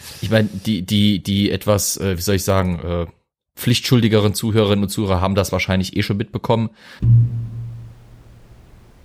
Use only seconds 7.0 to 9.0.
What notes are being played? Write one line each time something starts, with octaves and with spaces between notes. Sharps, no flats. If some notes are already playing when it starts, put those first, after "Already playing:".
A#2 F4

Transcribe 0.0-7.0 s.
Ich meine, die, die, die etwas, äh, wie soll ich sagen, äh, pflichtschuldigeren Zuhörerinnen und Zuhörer haben das wahrscheinlich eh schon mitbekommen.